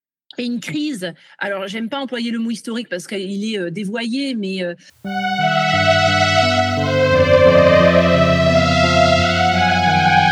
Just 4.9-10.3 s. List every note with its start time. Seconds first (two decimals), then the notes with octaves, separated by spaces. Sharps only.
5.04 G3 F#5
5.38 D#3 E5
5.73 G2
6.08 G2
6.43 B3
6.76 D3 C5
7.11 F2 D5
7.45 F2 D#5
7.80 F3 E5
8.14 C#3
8.49 B3 F5
8.84 F3
9.18 F#2 F#5
9.52 F#3 G#5
9.87 D#3 G5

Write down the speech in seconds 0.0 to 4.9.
et une crise. Alors, j'aime pas employer le mot historique parce qu'il est euh, dévoyé, mais euh,